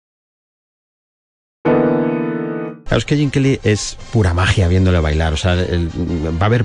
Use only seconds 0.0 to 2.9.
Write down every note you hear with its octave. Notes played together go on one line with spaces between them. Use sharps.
D3 E3 A#3 B3 D#4 A4